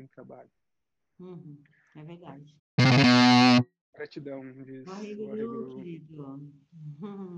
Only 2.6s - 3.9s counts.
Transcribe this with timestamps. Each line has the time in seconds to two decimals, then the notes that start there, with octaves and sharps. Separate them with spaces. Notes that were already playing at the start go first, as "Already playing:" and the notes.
2.79 B2
2.85 C3
2.91 B2
2.98 C#3
3.04 B2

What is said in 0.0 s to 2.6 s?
o trabalho. Uhum, é verdade.